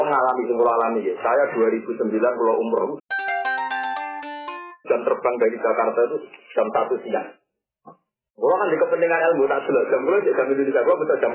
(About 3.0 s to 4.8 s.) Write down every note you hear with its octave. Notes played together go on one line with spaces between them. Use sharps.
G5
G4
F5
C4 G5
A#5
G4 A5
A5
D4
D4
F4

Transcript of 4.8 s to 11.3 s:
jam terbang dari Jakarta itu jam 1 siang. Kalau kan di kepentingan ilmu tak jelas jam gue jam Indonesia gue betul jam